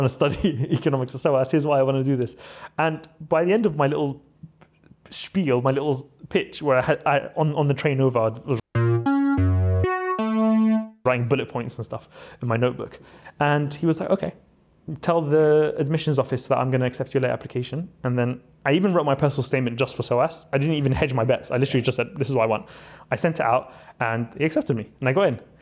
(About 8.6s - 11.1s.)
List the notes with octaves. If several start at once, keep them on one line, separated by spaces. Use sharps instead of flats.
A#2
C#4
F#2
F#4
A3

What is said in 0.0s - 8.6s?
to study economics at SOAS. Here's why I want to do this. And by the end of my little spiel, my little pitch where I had I, on on the train over, I was